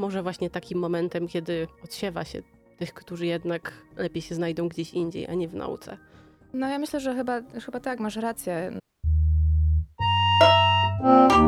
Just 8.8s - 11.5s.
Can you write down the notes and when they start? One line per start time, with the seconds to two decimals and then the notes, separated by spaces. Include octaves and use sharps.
9.04 D#2
10.00 G2 A#5
10.41 E5
11.01 A#2 C4
11.30 D#2 G4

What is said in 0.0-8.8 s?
Może właśnie takim momentem, kiedy odsiewa się tych, którzy jednak lepiej się znajdą gdzieś indziej, a nie w nauce. No ja myślę, że chyba, chyba tak, masz rację.